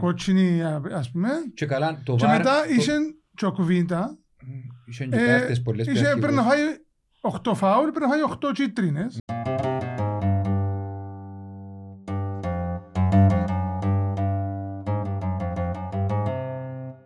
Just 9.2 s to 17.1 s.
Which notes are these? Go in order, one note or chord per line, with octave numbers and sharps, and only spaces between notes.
A#2
C3
C#3
C3
B2
G#2
G2
G2
G2
F2
F#2
G2
F2
F#2
G2
G2
G#2
G2
F#2
F2
F2
F#2
G2
G#2
C3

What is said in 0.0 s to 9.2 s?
κόκκινη α- ας πούμε. Και καλά, το Και VAR... μετά το- είχε τσοκουβίντα. Είχε και κάρτες πολλές Ε, είχε, πια πρέπει να αρχηγούς. φάει 8 φάουλ, πρέπει να φάει 8 κίτρινες.